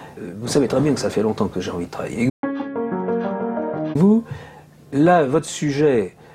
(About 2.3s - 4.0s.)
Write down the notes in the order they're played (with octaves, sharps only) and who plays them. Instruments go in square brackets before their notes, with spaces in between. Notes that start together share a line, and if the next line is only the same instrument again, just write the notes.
[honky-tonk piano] C#4
C#4
A#3
F#3
A#3
G3
A#3
D#4
D#3